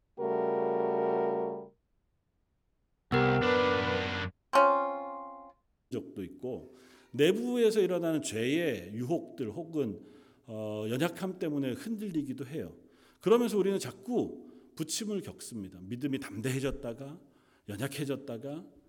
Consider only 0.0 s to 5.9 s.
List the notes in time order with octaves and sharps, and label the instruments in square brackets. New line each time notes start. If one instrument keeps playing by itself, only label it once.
[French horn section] C#3 G3 A3 F#4 A#4
[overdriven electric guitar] C2 [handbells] B3 A#4 [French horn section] G4
[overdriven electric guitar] F#2 D4 [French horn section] B4
[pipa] C4 C#4 F4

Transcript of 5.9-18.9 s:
적도 있고 내부에서 일어나는 죄의 유혹들 혹은 어, 연약함 때문에 흔들리기도 해요. 그러면서 우리는 자꾸 부침을 겪습니다. 믿음이 담대해졌다가 연약해졌다가